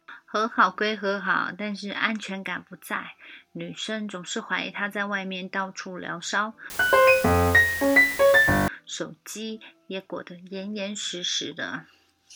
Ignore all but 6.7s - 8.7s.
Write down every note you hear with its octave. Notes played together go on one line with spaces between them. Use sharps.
F#6
C5
D#7
F2
A#6
C#4
B6
C#5
A6
G1